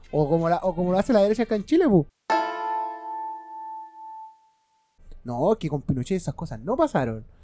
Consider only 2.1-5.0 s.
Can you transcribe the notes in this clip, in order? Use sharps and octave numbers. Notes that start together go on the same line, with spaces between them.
E4 F4 A4 A5